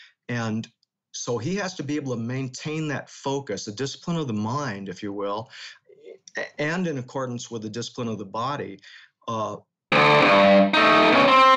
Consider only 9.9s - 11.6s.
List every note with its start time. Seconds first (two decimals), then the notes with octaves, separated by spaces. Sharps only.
9.92 D2 D3
10.20 C2 G2
10.74 A3 D#4
11.12 B2 C#4
11.28 C4